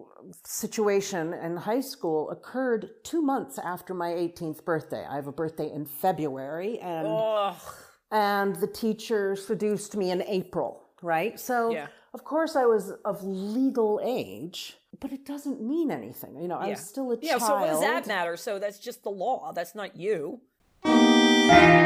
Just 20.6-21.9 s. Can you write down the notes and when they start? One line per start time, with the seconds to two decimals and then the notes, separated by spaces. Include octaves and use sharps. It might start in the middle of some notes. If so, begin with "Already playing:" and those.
20.85 A#3 B3 D#4 G4
21.49 E3 D#4 F4 F5 G#5 B6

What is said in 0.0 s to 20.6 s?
situation in high school occurred 2 months after my 18th birthday. I have a birthday in February and Ugh. and the teacher seduced me in April, right? So Yeah. of course I was of legal age, but it doesn't mean anything. You know, I'm still a yeah, child. Yeah, so what does that matter? So that's just the law. That's not you.